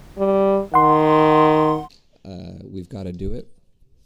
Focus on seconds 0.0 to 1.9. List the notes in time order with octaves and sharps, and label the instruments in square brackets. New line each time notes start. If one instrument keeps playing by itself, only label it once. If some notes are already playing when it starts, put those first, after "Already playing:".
[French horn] G3
[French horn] D#3 [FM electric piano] F#5 C6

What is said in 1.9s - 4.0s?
uh, we've got to do it.